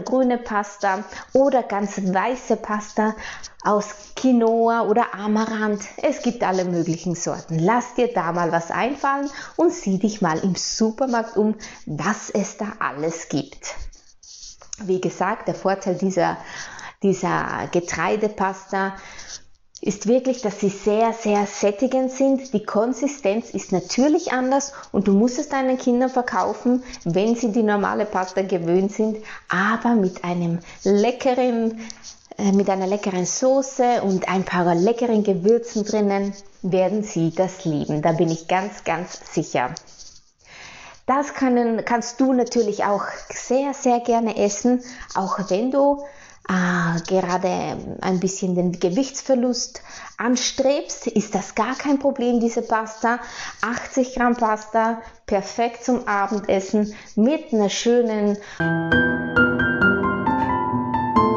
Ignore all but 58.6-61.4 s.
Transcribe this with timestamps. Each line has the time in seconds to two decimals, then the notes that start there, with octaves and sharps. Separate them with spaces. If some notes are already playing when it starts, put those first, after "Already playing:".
Already playing: E3 G6
58.91 B3 G6
59.36 B3 F6
59.59 G6
59.81 G3 F6
60.03 C6
60.26 C4 A5
60.42 A5
60.49 B5
60.71 B2
60.94 A5
61.16 A3 C6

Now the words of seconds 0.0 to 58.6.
grüne Pasta oder ganz weiße Pasta aus Quinoa oder Amaranth. Es gibt alle möglichen Sorten. Lass dir da mal was einfallen und sieh dich mal im Supermarkt um, was es da alles gibt. Wie gesagt, der Vorteil dieser, dieser Getreidepasta ist wirklich, dass sie sehr, sehr sättigend sind. Die Konsistenz ist natürlich anders und du musst es deinen Kindern verkaufen, wenn sie die normale Pasta gewöhnt sind, aber mit einem leckeren, äh, mit einer leckeren Soße und ein paar leckeren Gewürzen drinnen werden sie das lieben. Da bin ich ganz, ganz sicher. Das können, kannst du natürlich auch sehr, sehr gerne essen, auch wenn du äh, gerade ein bisschen den Gewichtsverlust anstrebst, ist das gar kein Problem, diese Pasta. 80 Gramm Pasta, perfekt zum Abendessen mit einer schönen